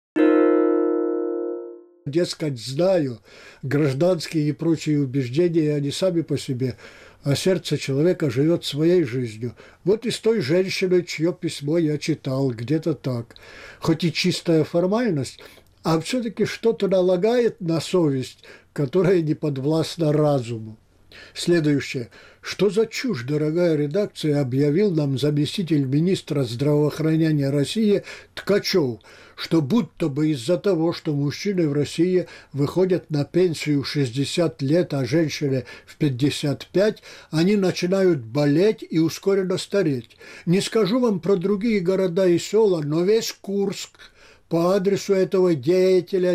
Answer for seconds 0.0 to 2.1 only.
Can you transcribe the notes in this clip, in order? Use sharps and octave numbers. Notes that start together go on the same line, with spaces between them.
D#4 F4 A#4 C5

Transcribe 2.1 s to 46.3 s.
дескать, знаю. Гражданские и прочие убеждения, они сами по себе– а сердце человека живет своей жизнью. Вот и с той женщиной, чье письмо я читал, где-то так. Хоть и чистая формальность, а все-таки что-то налагает на совесть, которая не подвластна разуму. Следующее. Что за чушь, дорогая редакция, объявил нам заместитель министра здравоохранения России Ткачев, что будто бы из-за того, что мужчины в России выходят на пенсию в 60 лет, а женщины в 55, они начинают болеть и ускоренно стареть. Не скажу вам про другие города и села, но весь Курск– по адресу этого деятеля